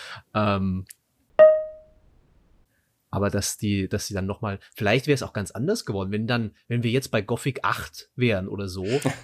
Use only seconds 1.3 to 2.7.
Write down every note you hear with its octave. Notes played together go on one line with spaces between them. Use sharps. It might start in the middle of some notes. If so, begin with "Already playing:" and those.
D#5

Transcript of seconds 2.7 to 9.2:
aber dass die, dass sie dann noch mal, vielleicht wäre es auch ganz anders geworden, wenn dann, wenn wir jetzt bei Gothic 8 wären oder so,